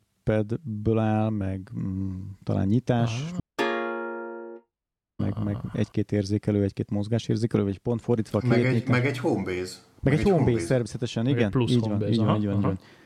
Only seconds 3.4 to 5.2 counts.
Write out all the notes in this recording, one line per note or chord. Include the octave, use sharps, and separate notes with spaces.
A#3 F4 G#4 C#5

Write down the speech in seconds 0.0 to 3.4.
keypadből áll, meg mm, talán nyitás, ah.